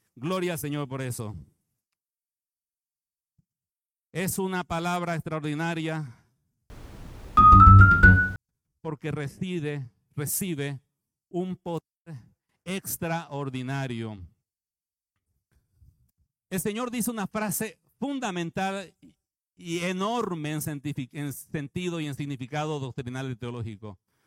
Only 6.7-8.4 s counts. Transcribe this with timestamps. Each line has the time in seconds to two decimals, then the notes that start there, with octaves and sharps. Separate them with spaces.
7.37 G#2 D#6
7.52 G2
7.60 E6
7.67 G2
7.79 F#2 F6
7.91 F2
8.03 F#2 F#6